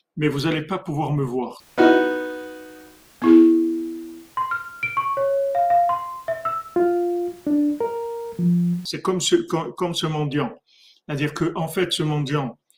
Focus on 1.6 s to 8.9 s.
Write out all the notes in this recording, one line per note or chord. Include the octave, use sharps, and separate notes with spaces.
B3 D#4 F#4
B3 E4 G#4
C6
F6
D7
C#6
C#5
F5
F5
C6
E5
E6
F4
D4
A#4
F3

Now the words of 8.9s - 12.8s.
C'est comme ce comme ce mendiant, c'est-à-dire que en fait ce mendiant,